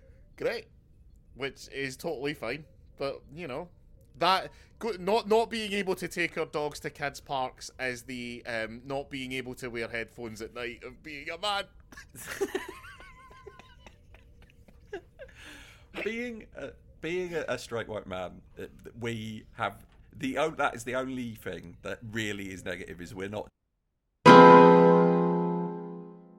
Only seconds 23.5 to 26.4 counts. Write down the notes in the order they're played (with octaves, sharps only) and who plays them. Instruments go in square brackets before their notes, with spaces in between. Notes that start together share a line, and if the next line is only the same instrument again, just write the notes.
[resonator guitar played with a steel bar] F3 B4 [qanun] G#3 C4 G#4